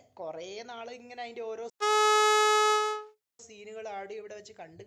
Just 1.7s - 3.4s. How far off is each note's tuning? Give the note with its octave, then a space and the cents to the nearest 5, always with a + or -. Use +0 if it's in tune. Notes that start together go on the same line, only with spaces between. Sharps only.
G#4 +45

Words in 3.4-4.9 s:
സീനുകൾ ആടി ഇവിടെ വെച്ച് കണ്ട്